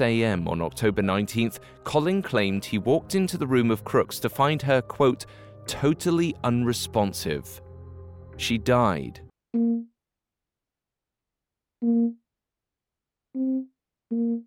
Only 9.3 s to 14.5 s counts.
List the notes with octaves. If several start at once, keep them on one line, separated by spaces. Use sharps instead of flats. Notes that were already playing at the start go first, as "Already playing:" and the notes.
A#3
A#3
C4
A#3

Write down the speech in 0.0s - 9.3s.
a.m. on October 19th, Colin claimed he walked into the room of Crooks to find her, quote, totally unresponsive. She died